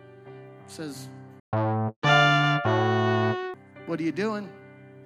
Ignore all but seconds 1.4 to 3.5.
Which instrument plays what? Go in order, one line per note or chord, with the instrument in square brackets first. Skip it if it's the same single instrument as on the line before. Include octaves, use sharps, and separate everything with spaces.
[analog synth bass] A2
[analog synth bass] D3 [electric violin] D5 F5
[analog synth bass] A2 [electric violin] F#4